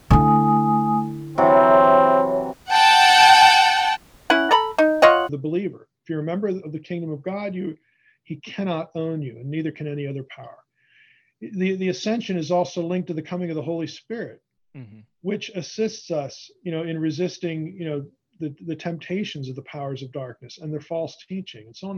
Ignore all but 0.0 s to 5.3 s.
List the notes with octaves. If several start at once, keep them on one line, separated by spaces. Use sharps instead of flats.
D3 A3 E4 G#5 D#6
C3 E3 F#3 C4 C#5
F#5 G5 A5
C#4 E4 F#5
A4 A#5 B5
D#4
F4 C#5 D#5 F#5